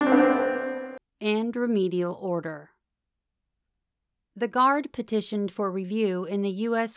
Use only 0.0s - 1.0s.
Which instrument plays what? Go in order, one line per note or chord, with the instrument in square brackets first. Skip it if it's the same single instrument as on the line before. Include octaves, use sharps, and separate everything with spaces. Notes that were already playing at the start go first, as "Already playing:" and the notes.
[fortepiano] D4
C4
B3
C4